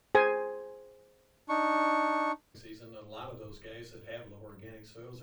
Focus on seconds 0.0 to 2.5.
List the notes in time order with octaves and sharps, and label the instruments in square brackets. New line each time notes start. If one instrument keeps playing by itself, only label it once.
[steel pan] G#4 C5 G#5
[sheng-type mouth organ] D4 D#4 C#6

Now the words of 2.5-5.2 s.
season, a lot of those guys that have low organic soils